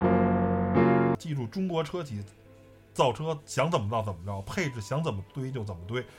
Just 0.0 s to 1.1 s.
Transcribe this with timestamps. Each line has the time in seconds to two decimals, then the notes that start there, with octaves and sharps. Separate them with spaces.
0.01 F#1 F#2 F3 A#3
0.75 C#3 F#3 A#3 F4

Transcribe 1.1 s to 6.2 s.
记住，中国车企造车想怎么造怎么着，配置想怎么堆就怎么堆。